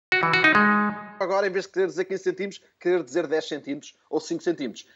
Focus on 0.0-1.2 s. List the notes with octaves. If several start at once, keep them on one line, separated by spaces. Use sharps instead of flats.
F#4
E3
F#4
D#4
G#3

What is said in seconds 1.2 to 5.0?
agora, em vez de querer dizer 15 centímetros, querer dizer 10 centímetros ou 5 centímetros.